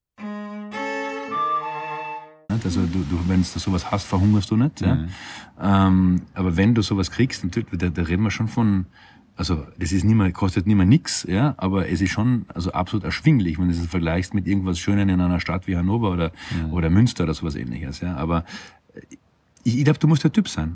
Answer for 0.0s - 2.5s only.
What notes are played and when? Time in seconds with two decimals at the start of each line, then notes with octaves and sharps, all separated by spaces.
0.17 G#3
0.72 C#4 A4
1.31 D#3 D6
1.61 A5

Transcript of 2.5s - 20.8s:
Nicht? Also du, du, wenn du sowas hast, verhungerst du nicht. Ja? Ähm, aber wenn du sowas kriegst, natürlich, da, da reden wir schon von, also das ist nicht mehr, kostet nicht mehr nix, ja, aber es ist schon also absolut erschwinglich, wenn du das vergleichst mit irgendwas Schönen in einer Stadt wie Hannover oder, oder Münster oder sowas ähnliches. Ja. Aber ich, ich glaube, du musst der Typ sein.